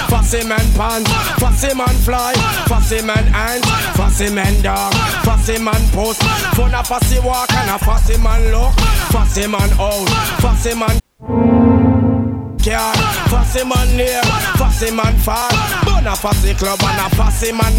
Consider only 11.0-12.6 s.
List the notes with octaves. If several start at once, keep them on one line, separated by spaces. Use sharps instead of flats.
F1 D#2 G#2 A3 A#3 C4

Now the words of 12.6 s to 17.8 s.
car, fussy man near, fussy man far. Bun a fussy club and a fussy man